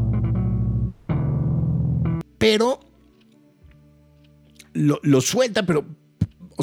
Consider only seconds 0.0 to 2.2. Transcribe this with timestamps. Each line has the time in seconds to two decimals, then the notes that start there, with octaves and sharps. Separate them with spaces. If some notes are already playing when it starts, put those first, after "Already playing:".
Already playing: B1 A2
0.13 G#3
0.24 E3
0.35 F#3
1.09 E1 D2 D3 E3
2.05 E3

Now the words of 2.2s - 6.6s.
pero lo, lo suelta, pero, o